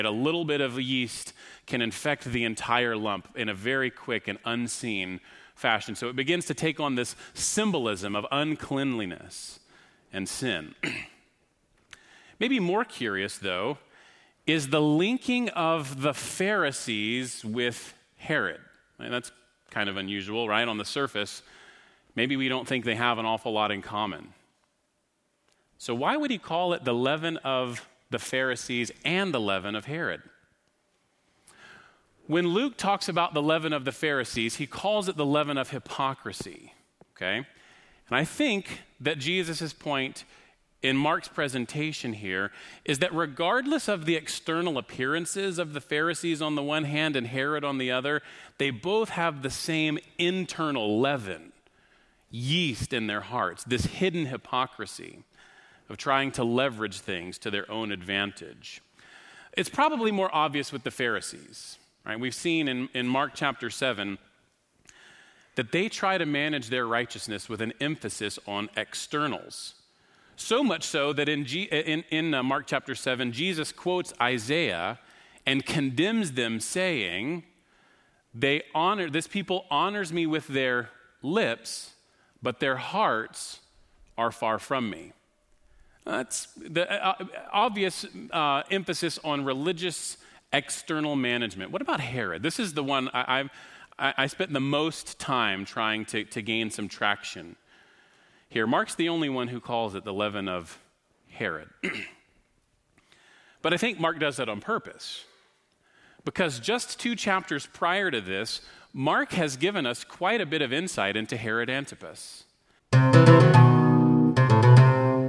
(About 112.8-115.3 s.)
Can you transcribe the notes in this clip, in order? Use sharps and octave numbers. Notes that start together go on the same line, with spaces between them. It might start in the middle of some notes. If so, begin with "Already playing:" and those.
C3
C3 E3
C3 E3
D#3 F#3
B2 D#3
C3
A2
B2
C3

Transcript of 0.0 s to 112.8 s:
A little bit of yeast can infect the entire lump in a very quick and unseen fashion. So it begins to take on this symbolism of uncleanliness and sin. Maybe more curious, though, is the linking of the Pharisees with Herod. And that's kind of unusual, right? On the surface, maybe we don't think they have an awful lot in common. So, why would he call it the leaven of the Pharisees and the leaven of Herod? When Luke talks about the leaven of the Pharisees, he calls it the leaven of hypocrisy. Okay? And I think that Jesus' point in Mark's presentation here is that regardless of the external appearances of the Pharisees on the one hand and Herod on the other, they both have the same internal leaven, yeast in their hearts, this hidden hypocrisy of trying to leverage things to their own advantage. It's probably more obvious with the Pharisees. Right? We've seen in, in Mark chapter 7 that they try to manage their righteousness with an emphasis on externals so much so that in, G, in, in uh, Mark chapter 7, Jesus quotes Isaiah and condemns them, saying, they honor, This people honors me with their lips, but their hearts are far from me. That's the uh, obvious uh, emphasis on religious external management. What about Herod? This is the one I, I've, I spent the most time trying to, to gain some traction here. Mark's the only one who calls it the leaven of Herod. but I think Mark does that on purpose. Because just two chapters prior to this, Mark has given us quite a bit of insight into Herod Antipas.